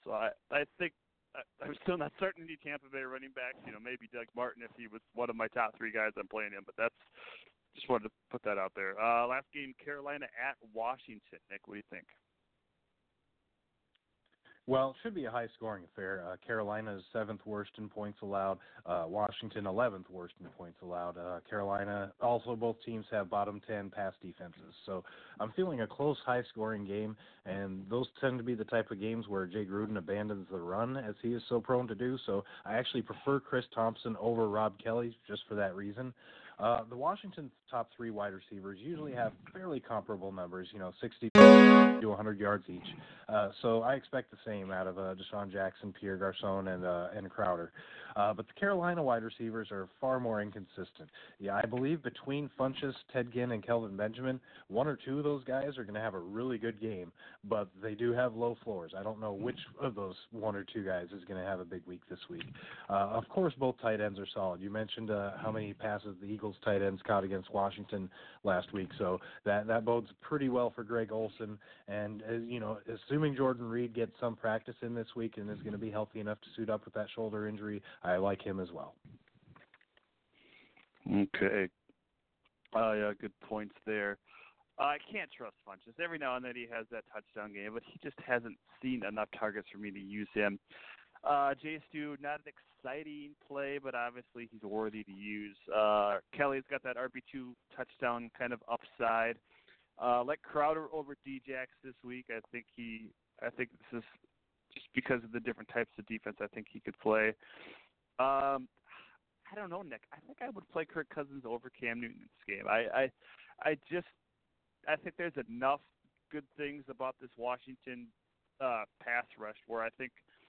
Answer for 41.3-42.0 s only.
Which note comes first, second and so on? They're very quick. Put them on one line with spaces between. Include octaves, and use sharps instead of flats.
G#3 C#5 B3